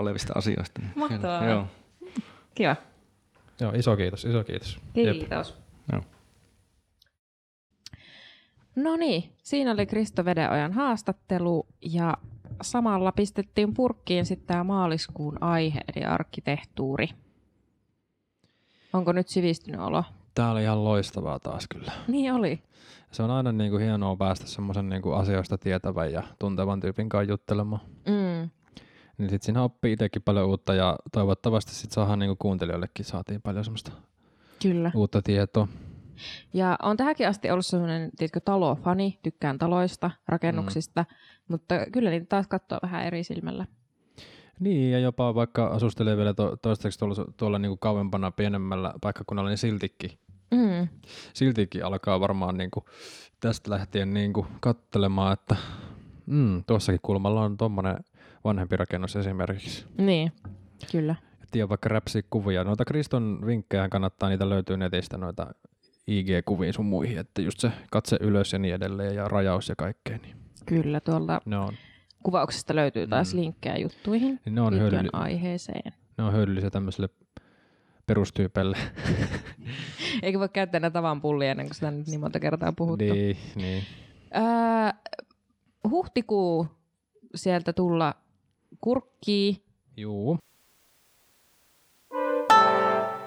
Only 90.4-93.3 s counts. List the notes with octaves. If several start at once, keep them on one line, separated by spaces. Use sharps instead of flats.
D4 B4 C5
A2 C3 G3 A4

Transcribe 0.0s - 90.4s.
olevista asioista. Mahtavaa. Joo. Kiva. Joo, iso kiitos, iso kiitos. Kiitos. Joo. No niin, siinä oli Kristo Vedeojan haastattelu ja samalla pistettiin purkkiin sitten tämä maaliskuun aihe, eli arkkitehtuuri. Onko nyt sivistynyt olo? Tämä oli ihan loistavaa taas kyllä. Niin oli. Se on aina niin kuin hienoa päästä semmoisen niin asioista tietävän ja tuntevan tyypin kanssa juttelemaan. Mm. Niin sitten siinä oppii itsekin paljon uutta ja toivottavasti sitten saadaan niin kuin kuuntelijoillekin saatiin paljon semmoista Kyllä. uutta tietoa. Ja on tähänkin asti ollut semmoinen, tiedätkö, talofani, tykkään taloista, rakennuksista, mm. mutta kyllä niitä taas katsoo vähän eri silmällä. Niin, ja jopa vaikka asustelee vielä to- toistaiseksi tuolla, tuolla niin kuin kauempana pienemmällä paikkakunnalla, niin siltikin. Mm. Siltikin alkaa varmaan niin kuin tästä lähtien niin kuin katselemaan, että mm, tuossakin kulmalla on tuommoinen vanhempi rakennus esimerkiksi. Niin, kyllä. Tiedä vaikka räpsi kuvia. Noita Kriston vinkkejä kannattaa, niitä löytyy netistä noita IG-kuviin sun muihin, että just se katse ylös ja niin edelleen ja rajaus ja kaikkea. Niin. Kyllä, tuolta no. Kuvauksesta löytyy taas mm. linkkejä juttuihin ne on hyödylli- aiheeseen. Ne on hyödyllisiä tämmöiselle perustyypelle. Eikä voi käyttää näitä tavan pullia ennen kuin sitä nyt niin monta kertaa puhuttu. Niin, niin. Öö, huhtikuu sieltä tulla kurkkii. Juu.